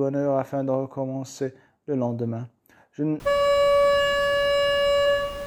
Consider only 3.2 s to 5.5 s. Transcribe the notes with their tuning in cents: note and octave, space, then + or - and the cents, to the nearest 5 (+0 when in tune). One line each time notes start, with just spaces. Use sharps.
C#5 +45